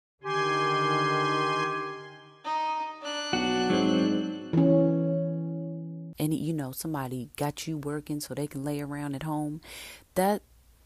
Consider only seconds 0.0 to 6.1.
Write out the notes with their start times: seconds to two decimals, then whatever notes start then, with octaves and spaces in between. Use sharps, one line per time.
0.24 D3 D#3 G4 G#5 C6
2.44 D#4
3.01 D4 F#6
3.33 B1 F#4
3.70 G#2 F#3 C4
4.53 E3 C#4